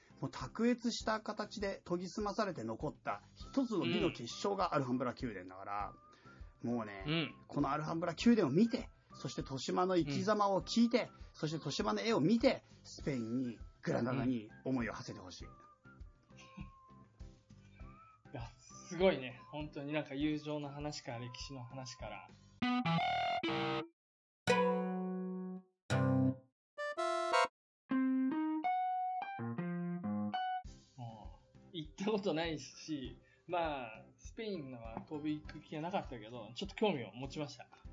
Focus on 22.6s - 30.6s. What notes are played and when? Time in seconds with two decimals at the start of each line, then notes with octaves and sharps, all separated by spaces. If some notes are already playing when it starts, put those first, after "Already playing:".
22.63 B3
22.86 E3
22.98 F5 F#5
23.44 E4 A#4
24.47 F#3 B4
25.90 G2 C3
26.78 D5
26.98 F4 E5
27.33 B4 C5 E5 F5 A#5 C#6
27.91 C4
28.32 D#4
28.64 F#5
29.22 G5
29.39 A#2
29.58 F3
30.04 G#2
30.34 F#5